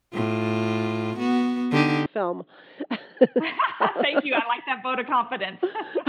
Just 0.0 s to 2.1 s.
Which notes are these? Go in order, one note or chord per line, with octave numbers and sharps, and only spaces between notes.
A2 F4
B3 F#4
D3 D#4 G4